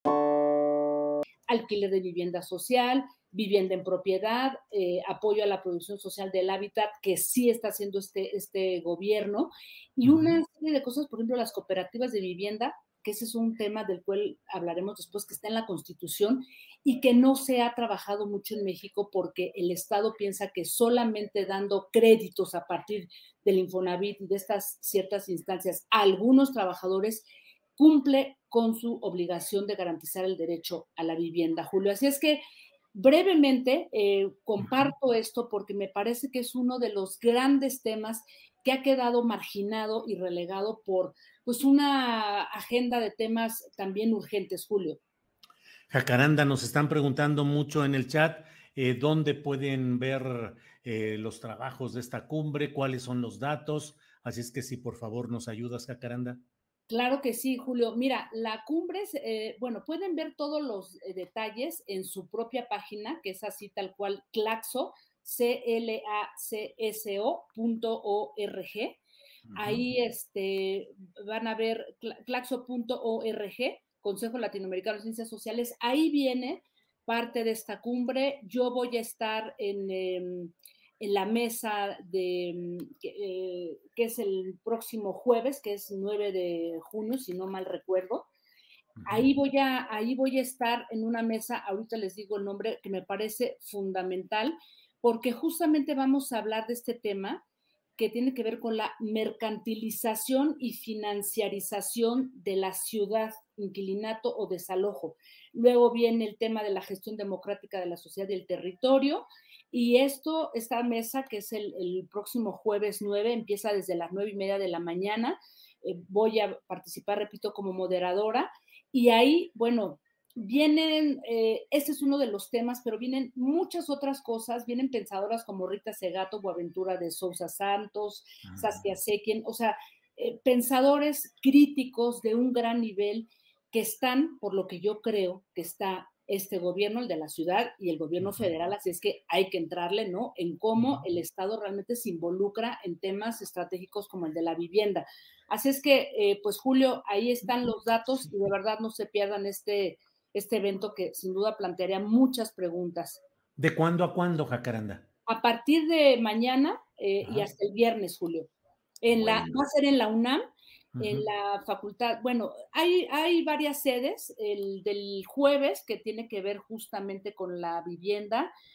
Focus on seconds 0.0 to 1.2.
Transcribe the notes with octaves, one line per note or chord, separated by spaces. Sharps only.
D3 A5 C#6